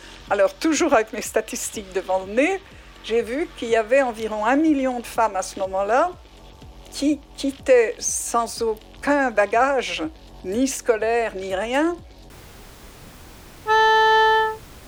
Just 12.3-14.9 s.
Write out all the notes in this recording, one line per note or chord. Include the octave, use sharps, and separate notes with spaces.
A4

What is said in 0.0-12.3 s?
Alors, toujours avec mes statistiques devant le nez, j'ai vu qu'il y avait environ un million de femmes à ce moment-là qui quittaient sans aucun bagage, ni scolaire, ni rien,